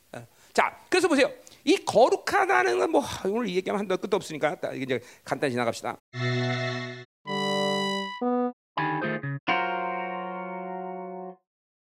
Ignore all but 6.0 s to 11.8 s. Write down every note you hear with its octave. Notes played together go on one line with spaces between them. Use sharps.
B2 F#4 E5 A6 A#6 C7
D3 G3 B5
B3
D3 D#3 G4 G#5 B5
D#3 A3 F4 G#4 C5
C#3
F#3 F4 F#4 A#4 C5